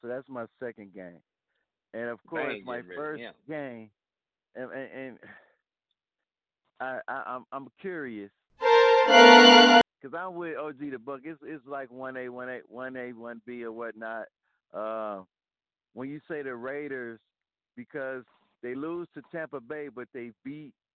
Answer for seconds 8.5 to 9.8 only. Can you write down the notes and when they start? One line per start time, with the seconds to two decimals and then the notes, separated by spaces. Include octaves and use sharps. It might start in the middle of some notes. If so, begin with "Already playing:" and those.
8.63 A#4 C5 A5
9.10 A3 B3 D4 A#4 F5 F#6